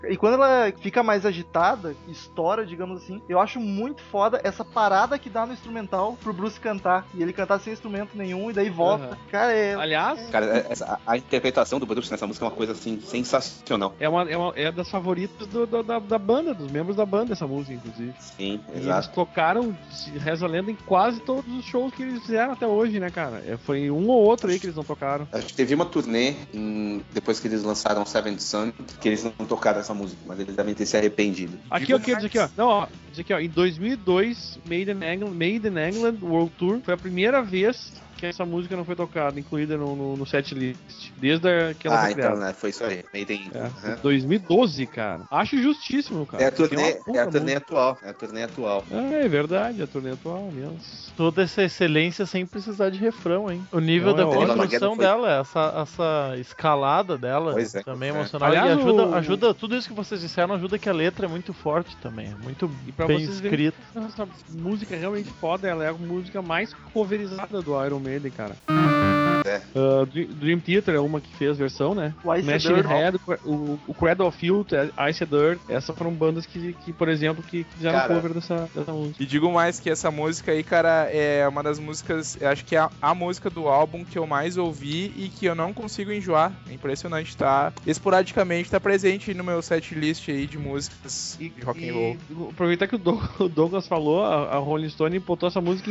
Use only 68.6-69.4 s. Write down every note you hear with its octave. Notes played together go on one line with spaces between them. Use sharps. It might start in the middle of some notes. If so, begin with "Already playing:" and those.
D#3 D#4
F3
D3 D4
G2
F3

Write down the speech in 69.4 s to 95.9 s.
É. Ah, Dream Theater é uma que fez versão, né? O Ice Machine Dirt. Head, o, o Cradle of Filth, Ice Dirt, essas foram bandas que, que por exemplo, que fizeram Cara. cover dessa, dessa música. E digo mais que essa música aí, cara, é uma das músicas, eu acho que é a, a música do álbum que eu mais ouvi e que eu não consigo enjoar. É impressionante, tá? Esporadicamente tá presente no meu set list aí de músicas de rock and roll. E aproveitar que o, Doug- o Douglas falou, a, a Rolling Stone botou essa música